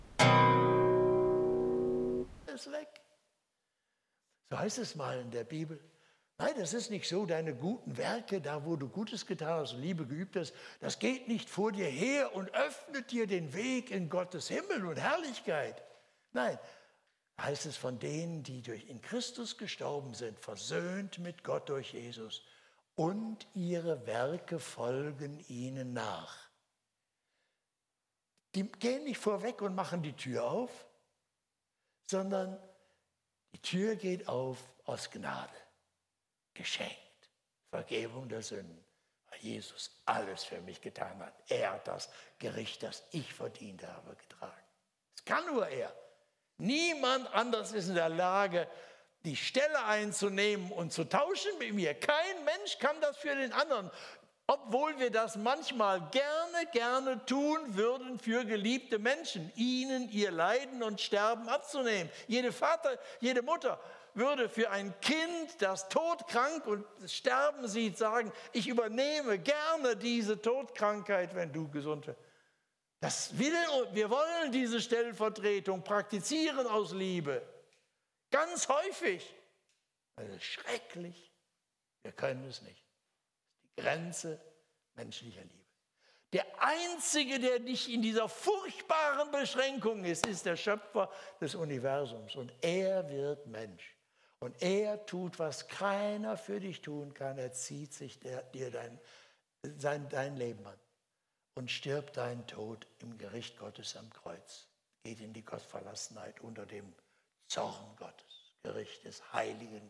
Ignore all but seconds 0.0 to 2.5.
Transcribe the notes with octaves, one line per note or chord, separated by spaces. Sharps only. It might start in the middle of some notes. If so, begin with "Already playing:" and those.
B2 D#3 F#3 C4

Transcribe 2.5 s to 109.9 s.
ist weg. So heißt es mal in der Bibel. Nein, das ist nicht so, deine guten Werke, da wo du Gutes getan hast und Liebe geübt hast, das geht nicht vor dir her und öffnet dir den Weg in Gottes Himmel und Herrlichkeit. Nein, heißt es von denen, die durch in Christus gestorben sind, versöhnt mit Gott durch Jesus und ihre Werke folgen ihnen nach. Die gehen nicht vorweg und machen die Tür auf, sondern die Tür geht auf aus Gnade, geschenkt, Vergebung der Sünden, weil Jesus alles für mich getan hat. Er hat das Gericht, das ich verdient habe, getragen. Das kann nur er. Niemand anders ist in der Lage, die Stelle einzunehmen und zu tauschen mit mir. Kein Mensch kann das für den anderen, obwohl wir das manchmal gerne, gerne tun würden für geliebte Menschen, ihnen ihr Leiden und Sterben abzunehmen. Jede Vater, jede Mutter würde für ein Kind, das todkrank und sterben sieht, sagen, ich übernehme gerne diese Todkrankheit, wenn du gesund wirst. Das will, wir wollen diese Stellvertretung praktizieren aus Liebe. Ganz häufig. Ist schrecklich. Wir können es nicht. Die Grenze menschlicher Liebe. Der Einzige, der nicht in dieser furchtbaren Beschränkung ist, ist der Schöpfer des Universums. Und er wird Mensch. Und er tut, was keiner für dich tun kann. Er zieht sich der, dir dein, sein, dein Leben an und stirbt deinen Tod im Gericht Gottes am Kreuz. Geht in die Gottverlassenheit unter dem Zorn Gottes, Gericht des heiligen